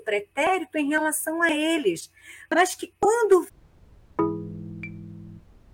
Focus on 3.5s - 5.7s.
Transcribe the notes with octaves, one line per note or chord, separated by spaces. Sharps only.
G#2 E3 E4 G#4
D7